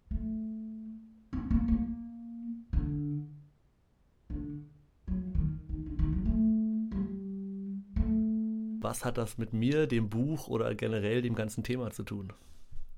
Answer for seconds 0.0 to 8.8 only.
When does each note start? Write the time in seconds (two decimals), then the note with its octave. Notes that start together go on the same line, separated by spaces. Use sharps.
0.11 A3
1.33 C4
1.51 A#3
1.68 A#3
2.73 D3
4.30 D3
5.08 F#3
5.35 D#3
5.69 D#3
5.86 D3
5.99 D#3
6.13 F#3
6.25 A3
6.92 G3
7.96 A3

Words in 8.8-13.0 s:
was hat das mit mir, dem Buch oder generell dem ganzen Thema zu tun?